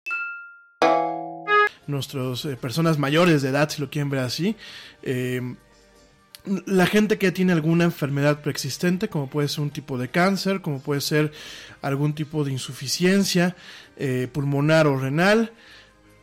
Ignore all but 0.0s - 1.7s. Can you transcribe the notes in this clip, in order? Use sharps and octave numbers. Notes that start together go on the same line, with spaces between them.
F6 E7
E3 C#5 F5 F#5
G#4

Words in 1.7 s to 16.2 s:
nuestras personas mayores de edad, si lo quieren ver así, eh, la gente que tiene alguna enfermedad preexistente, como puede ser un tipo de cáncer, como puede ser algún tipo de insuficiencia eh, pulmonar o renal,